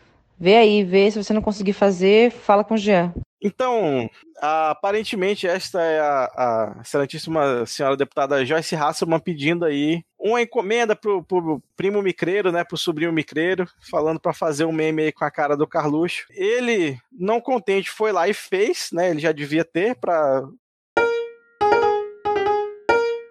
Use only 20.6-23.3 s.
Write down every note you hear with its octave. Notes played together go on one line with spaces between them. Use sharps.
A#4
G#4
A#4
G#4
G#4
G4
G#4
A#4